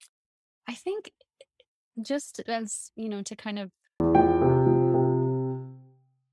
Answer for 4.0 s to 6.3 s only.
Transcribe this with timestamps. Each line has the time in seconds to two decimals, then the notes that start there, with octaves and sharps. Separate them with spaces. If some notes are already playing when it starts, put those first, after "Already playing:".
Already playing: E2
4.15 F3 G5
4.41 C3
4.66 F3
4.94 C3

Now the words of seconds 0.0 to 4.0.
I think just as, you know, to kind of